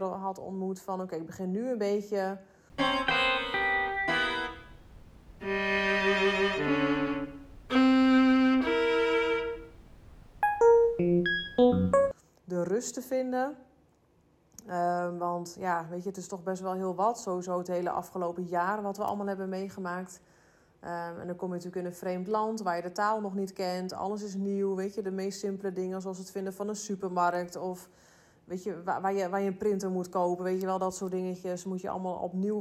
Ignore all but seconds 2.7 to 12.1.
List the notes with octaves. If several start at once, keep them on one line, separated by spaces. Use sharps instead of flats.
A#2 C4 C#4
A#3 B3 C5 G5
G4
A#3 B3 E4
G3 D#5
D3 C#4
C4
E4 A#4
G#5
A#4
F3
G#6
B3
F#2
C#5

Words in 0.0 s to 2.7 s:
had ontmoet van... oké, ik begin nu een beetje